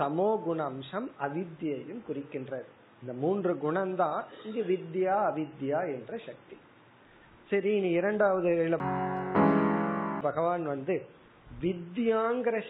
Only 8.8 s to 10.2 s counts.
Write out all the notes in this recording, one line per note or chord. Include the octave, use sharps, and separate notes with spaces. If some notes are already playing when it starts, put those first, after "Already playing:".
Already playing: D2 C#3 F#3
G2 E3 G#3 C#4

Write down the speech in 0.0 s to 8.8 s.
தமோகுண அம்சம் அவித்யையும் குறிக்கின்றது. இந்த மூன்று குணம்தான் இங்கு வித்யா அவித்யா என்ற சக்தி. சரி இனி இரண்டாவது